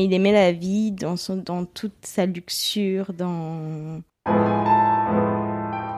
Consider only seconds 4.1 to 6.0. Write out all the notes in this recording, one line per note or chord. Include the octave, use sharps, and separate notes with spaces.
A2 F3 G#3 B3 G#5
G#5
G#5
A5
A5
A2 F3 G#3 B3
G5